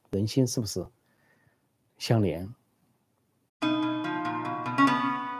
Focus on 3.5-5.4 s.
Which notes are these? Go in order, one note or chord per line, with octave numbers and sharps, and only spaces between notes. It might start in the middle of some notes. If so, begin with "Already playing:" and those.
B2 D#4
B2
F3
A#2
B2
B2
C#4
B3